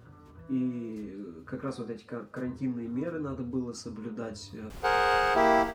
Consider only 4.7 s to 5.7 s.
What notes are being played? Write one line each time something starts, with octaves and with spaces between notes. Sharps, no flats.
G#4 A#4 C5 F#5
A#3 E4 G4